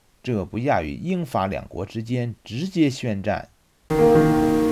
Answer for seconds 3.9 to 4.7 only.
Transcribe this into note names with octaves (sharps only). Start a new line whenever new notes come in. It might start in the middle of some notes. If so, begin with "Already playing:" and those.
Already playing: D#3
A#3
D#3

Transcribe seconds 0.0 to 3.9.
这不亚于英法两国之间直接宣战。